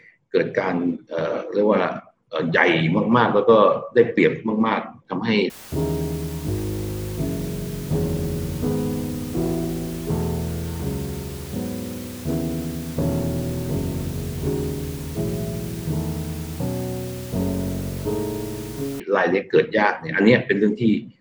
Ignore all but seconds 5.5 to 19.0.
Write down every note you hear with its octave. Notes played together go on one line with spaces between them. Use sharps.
D#2 C#3 E3 G#3 D#4
G#1 G#2 D#3
F#1 F#2 C#3 E3 G#3
F#1 E2 D#3 G#3 C#4
G#2 D#3 G#3 B3
A1 A2 E3 B3 F#4
E2 B2 A3 E4 G#4
C#2 C#3 F#3
G#2 F#3 B3
D#2 C#3 E3 B3 E4
E1 E2 D#3 A3 C#4
F#1 E2 C#3 G#3
D#2 C#3 G#3 D#4 F#4
B1 A2 E3 G#3
E2 D#3 A3 E4
B2 F#3 C#4
F#1 F#2 C#3 F#3 A3
A2 G#3 D#4 A4
C#3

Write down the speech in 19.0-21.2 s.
รายเล็กเกิดยากเนี่ยอันนี้เป็นเรื่องที่